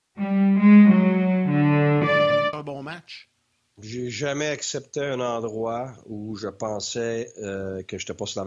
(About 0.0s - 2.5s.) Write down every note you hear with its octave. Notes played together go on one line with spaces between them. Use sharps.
G3
G#3
F#3
D3
D5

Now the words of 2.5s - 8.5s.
un bon match? J'ai jamais accepté un endroit où je pensais euh, que je n'étais pas sur la